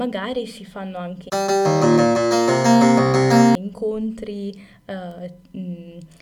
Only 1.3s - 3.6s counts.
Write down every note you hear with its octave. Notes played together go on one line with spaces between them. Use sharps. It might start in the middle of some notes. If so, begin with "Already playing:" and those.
G3
G3
D#2
A#2
A#2
A#2
A#3
C3
A#3
C3
C2
C3
A#3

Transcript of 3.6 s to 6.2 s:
incontri, uh, mh,